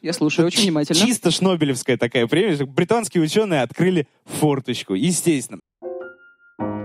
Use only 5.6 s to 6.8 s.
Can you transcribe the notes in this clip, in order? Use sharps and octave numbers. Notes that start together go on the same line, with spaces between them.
F4 F#4 C5
F6
D2 G#2 D#4